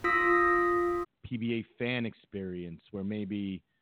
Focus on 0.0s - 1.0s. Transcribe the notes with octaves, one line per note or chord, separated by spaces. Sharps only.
F4 D#6 E6 A#6 B6